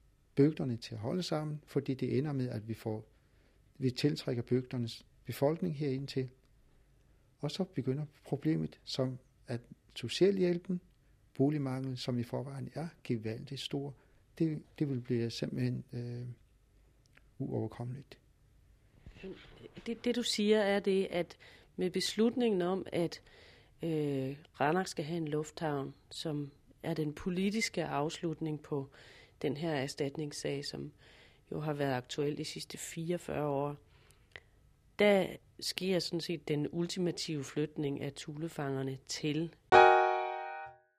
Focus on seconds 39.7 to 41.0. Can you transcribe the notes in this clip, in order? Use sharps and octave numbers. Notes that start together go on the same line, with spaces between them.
F#4 A#4 D#5 G5 G#5